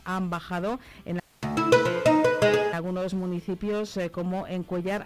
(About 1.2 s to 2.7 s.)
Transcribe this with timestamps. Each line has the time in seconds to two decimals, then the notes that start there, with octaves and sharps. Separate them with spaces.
1.43 D2
1.57 E4
1.72 B4
1.85 F3
2.06 D#4
2.24 B4
2.42 G#3
2.54 G#4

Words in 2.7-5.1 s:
algunos municipios eh, como en Cuellar